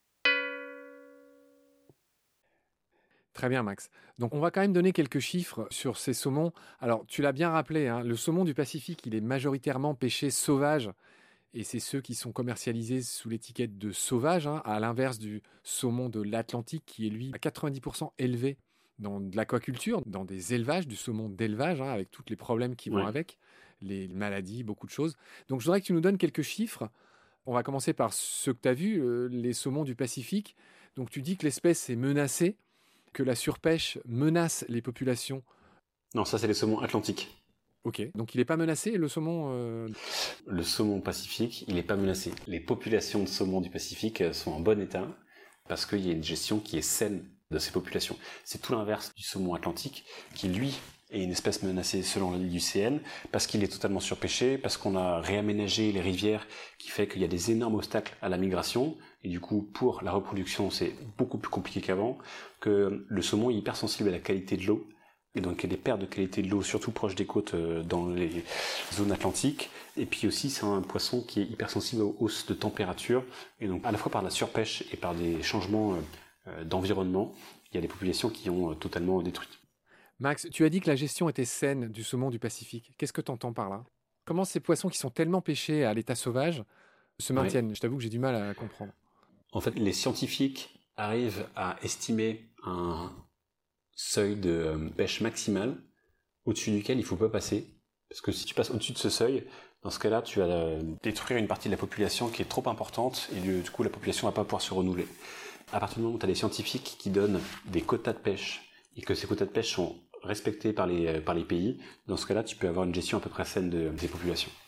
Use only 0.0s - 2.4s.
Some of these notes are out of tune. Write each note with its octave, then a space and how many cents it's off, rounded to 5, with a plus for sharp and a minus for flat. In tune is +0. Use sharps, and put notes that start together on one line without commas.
C#4 +30 B4 +10